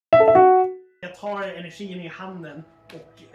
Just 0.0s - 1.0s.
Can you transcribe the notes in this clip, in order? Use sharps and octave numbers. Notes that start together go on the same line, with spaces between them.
E5
A4
E5
F#4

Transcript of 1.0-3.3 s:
jag tar energin i handen och